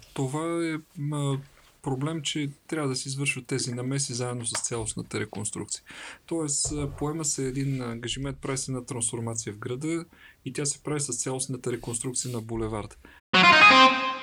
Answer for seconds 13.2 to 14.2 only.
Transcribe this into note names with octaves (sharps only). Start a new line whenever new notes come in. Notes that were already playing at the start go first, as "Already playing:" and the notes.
F#3
F4
D#4
G#4
C4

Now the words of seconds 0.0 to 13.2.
Това е ма, проблем, че трябва да се извършват тези намеси заедно с цялостната реконструкция. Тоест, поема се един ангажимент, прави се на трансформация в града и тя се прави с цялостната реконструкция на булеварда